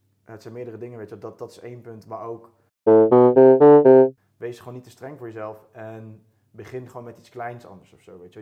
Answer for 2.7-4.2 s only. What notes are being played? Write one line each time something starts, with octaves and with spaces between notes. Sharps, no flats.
A2
B2
C3
D3
C3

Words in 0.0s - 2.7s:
het zijn meerdere dingen, weet je, dat, dat is één punt. Maar ook,